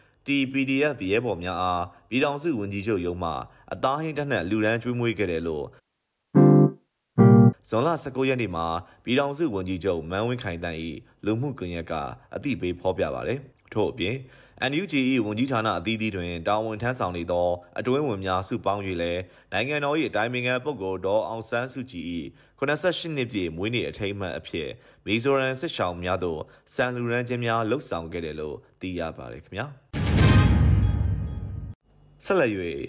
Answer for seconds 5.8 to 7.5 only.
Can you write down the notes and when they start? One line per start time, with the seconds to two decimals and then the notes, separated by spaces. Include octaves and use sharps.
6.35 D3 G3 C4 F4
7.18 C2 A#2 G3 A#3 G4